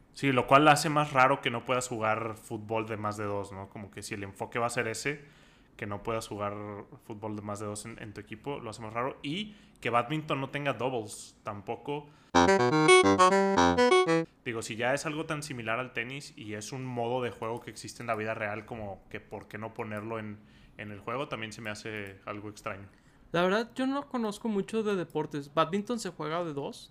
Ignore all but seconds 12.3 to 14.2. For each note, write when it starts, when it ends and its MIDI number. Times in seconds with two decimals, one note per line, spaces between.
12.34 12.47 41
12.47 12.57 55
12.58 12.70 47
12.71 12.83 51
12.88 12.98 66
13.03 13.13 43
13.19 13.28 54
13.31 13.53 55
13.56 13.72 41
13.77 13.87 59
13.91 14.02 66
14.07 14.20 52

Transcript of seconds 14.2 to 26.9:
Digo, si ya es algo tan similar al tenis y es un modo de juego que existe en la vida real, como que por qué no ponerlo en, en el juego, también se me hace algo extraño. La verdad, yo no conozco mucho de deportes. ¿Badminton se juega de dos?